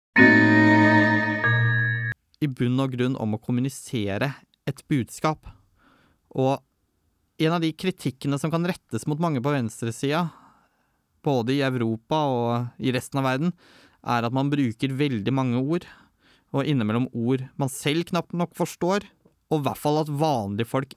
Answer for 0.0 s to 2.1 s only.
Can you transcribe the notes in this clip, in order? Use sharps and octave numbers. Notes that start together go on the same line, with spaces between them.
A2 A#3 C4 D#4 F#4 A6 A#6 C#7
A#2 G#6